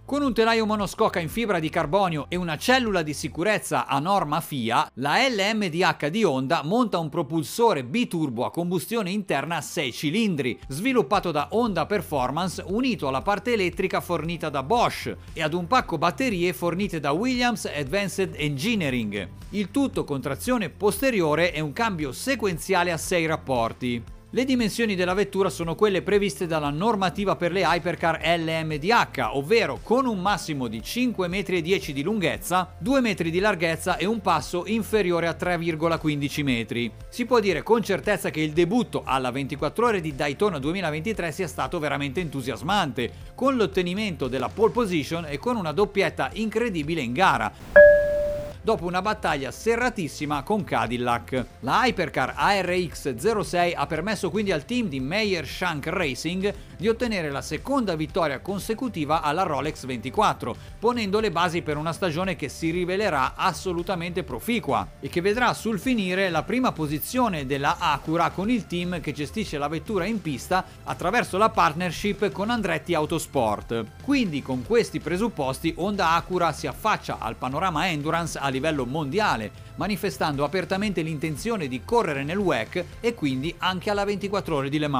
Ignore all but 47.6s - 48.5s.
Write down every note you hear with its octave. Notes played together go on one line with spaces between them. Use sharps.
D5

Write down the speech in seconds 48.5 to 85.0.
dopo una battaglia serratissima con Cadillac. La hypercar ARX 06 ha permesso quindi al team di Meyer Shank Racing di ottenere la seconda vittoria consecutiva alla Rolex 24, ponendo le basi per una stagione che si rivelerà assolutamente proficua e che vedrà sul finire la prima posizione della Acura con il team che gestisce la vettura in pista attraverso la partnership con Andretti Autosport. Quindi con questi presupposti Honda Acura si affaccia al panorama endurance a livello mondiale, manifestando apertamente l'intenzione di correre nel WEC e quindi anche alla 24 ore di Le Mans.